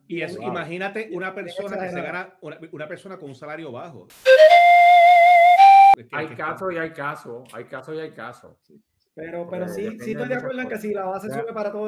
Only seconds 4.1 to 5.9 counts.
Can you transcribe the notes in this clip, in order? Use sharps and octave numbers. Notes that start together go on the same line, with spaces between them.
C5
D#5
F5
G5